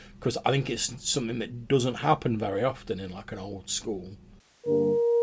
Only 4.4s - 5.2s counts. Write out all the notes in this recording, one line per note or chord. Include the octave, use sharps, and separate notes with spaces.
G2 D3 G3 A#3 D4 A#4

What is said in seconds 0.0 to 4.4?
because I think it's something that doesn't happen very often in like an old school